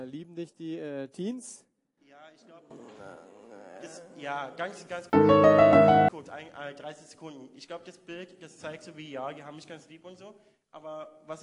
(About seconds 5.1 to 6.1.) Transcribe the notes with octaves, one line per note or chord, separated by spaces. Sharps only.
G#2 D#3 A4
C#5
D#5
E5
G#2 D#3 E5
F#5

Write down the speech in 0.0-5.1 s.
lieben dich die äh, Teens. Ja, ich glaube, ja, ganz, ganz